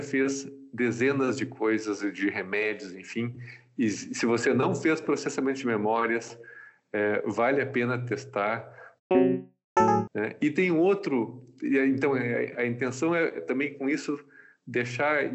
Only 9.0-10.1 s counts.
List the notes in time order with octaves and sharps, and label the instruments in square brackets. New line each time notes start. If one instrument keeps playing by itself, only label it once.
[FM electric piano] C3 F#3
A2 F#3 A4
G#4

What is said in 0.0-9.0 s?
fez dezenas de coisas, de remédios, enfim. E se você não fez processamento de memórias, é, vale a pena testar.